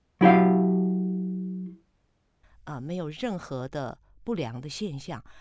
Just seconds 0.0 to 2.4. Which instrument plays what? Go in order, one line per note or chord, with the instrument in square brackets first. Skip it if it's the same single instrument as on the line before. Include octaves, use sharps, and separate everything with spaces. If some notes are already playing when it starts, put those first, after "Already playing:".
[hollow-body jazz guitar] F#3 E4 G4 F5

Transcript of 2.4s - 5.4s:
呃，没有任何的。不良的现象，